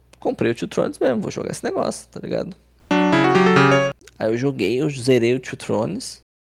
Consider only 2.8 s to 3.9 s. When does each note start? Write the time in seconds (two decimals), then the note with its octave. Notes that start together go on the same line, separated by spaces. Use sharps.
2.91 F#3 D4
3.12 C#3 E4
3.24 F#4
3.35 F#3 G4
3.46 A4
3.56 C#3 G4
3.71 C#5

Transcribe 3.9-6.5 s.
Aí eu joguei, eu zerei o Two Thrones.